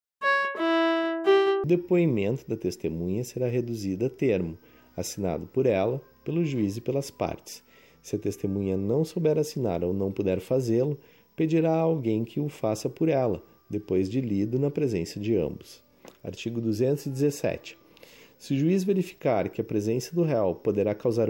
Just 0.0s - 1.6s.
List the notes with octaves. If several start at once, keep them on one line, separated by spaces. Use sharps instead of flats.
C#5
E4
G4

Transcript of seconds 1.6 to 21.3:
depoimento da testemunha será reduzido a termo, assinado por ela, pelo juiz e pelas partes. Se a testemunha não souber assinar ou não puder fazê-lo, pedirá a alguém que o faça por ela, depois de lido na presença de ambos. Artigo 217. Se o juiz verificar que a presença do réu poderá causar